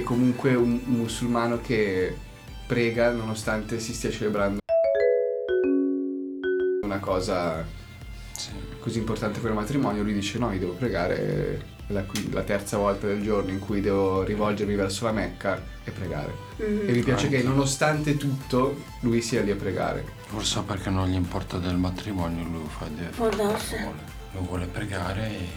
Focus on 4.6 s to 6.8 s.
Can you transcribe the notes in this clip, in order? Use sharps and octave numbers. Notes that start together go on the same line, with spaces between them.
E5
C#5
G#4
B4
F#4
C#4
F#4
F#4